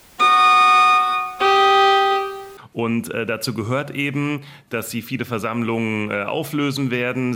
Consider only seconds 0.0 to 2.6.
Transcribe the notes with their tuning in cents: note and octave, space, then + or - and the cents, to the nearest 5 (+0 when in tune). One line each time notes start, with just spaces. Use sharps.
F#4 +0 D#6 -20
G4 +0 D#6 +0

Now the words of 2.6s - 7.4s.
Und äh, dazu gehört eben, dass sie viele Versammlungen äh, auflösen werden.